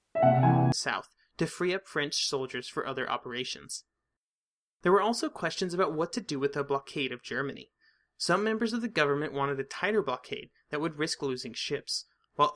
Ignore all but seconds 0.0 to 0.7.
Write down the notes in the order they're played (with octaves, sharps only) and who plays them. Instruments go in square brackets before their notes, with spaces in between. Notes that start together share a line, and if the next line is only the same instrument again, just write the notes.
[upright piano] E5
C3 F#5
E3 G#5